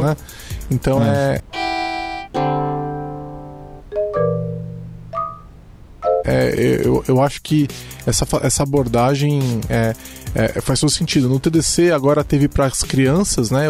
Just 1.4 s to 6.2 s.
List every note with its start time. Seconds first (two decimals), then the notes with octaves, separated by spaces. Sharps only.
1.53 E4 G4 F#5
2.34 D3 G3 C4
3.92 G#4 D#5
4.14 A#2 E3 A#4 B4 D5 D6
5.13 E5 D6 D#6
6.03 A4 C5 D#5 F5 E6